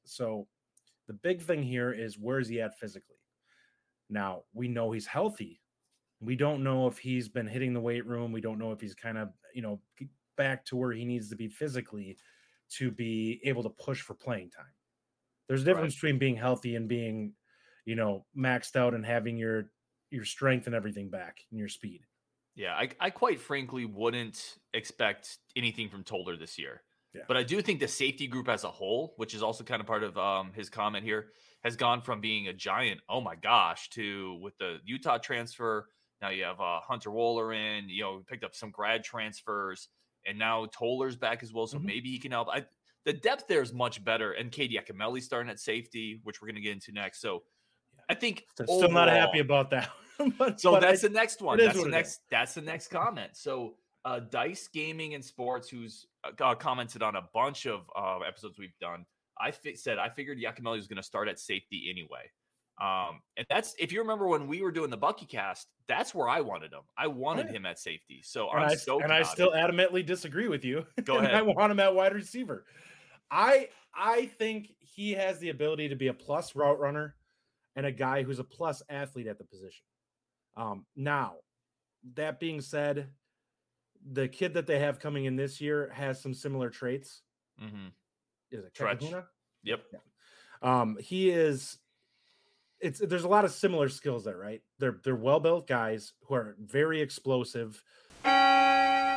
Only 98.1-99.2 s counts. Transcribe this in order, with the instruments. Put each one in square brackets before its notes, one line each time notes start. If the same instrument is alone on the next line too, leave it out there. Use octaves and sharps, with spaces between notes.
[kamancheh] C#4 G5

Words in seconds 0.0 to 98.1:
So the big thing here is where is he at physically? Now, we know he's healthy. We don't know if he's been hitting the weight room. We don't know if he's kind of, you know, back to where he needs to be physically to be able to push for playing time. There's a difference right. between being healthy and being, you know, maxed out and having your your strength and everything back and your speed. Yeah, I, I quite frankly wouldn't expect anything from Toler this year. Yeah. But I do think the safety group as a whole, which is also kind of part of um, his comment here, has gone from being a giant, oh my gosh, to with the Utah transfer. Now you have uh, Hunter Wohler in, you know, picked up some grad transfers, and now Toler's back as well. So mm-hmm. maybe he can help. I, the depth there is much better. And Cade Yacamelli starting at safety, which we're going to get into next. So I think still overall, not happy about that. but, so but that's I, the next one. That's the next. That's the next comment. So uh, Dice Gaming and Sports, who's uh, commented on a bunch of uh, episodes we've done. I fi- said I figured Yacamelli was going to start at safety anyway. Um, and that's if you remember when we were doing the Bucky cast, that's where I wanted him. I wanted him at safety. So and I'm I, so and I still adamantly disagree with you. Go ahead. I want him at wide receiver. I I think he has the ability to be a plus route runner and a guy who's a plus athlete at the position. Um, now, that being said, the kid that they have coming in this year has some similar traits. Mm-hmm. Is it Kekahuna? Yep. Yeah. Um, he is. It's there's a lot of similar skills there, right? They're they're well built guys who are very explosive,